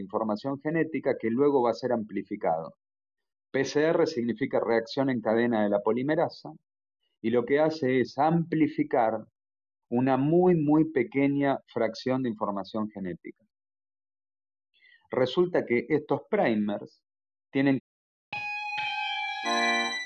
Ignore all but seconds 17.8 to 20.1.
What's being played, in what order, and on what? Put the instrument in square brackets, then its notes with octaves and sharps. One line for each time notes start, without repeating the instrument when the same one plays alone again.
[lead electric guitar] G#5
[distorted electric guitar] G5
[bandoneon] A#3 D4 F4 [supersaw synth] B6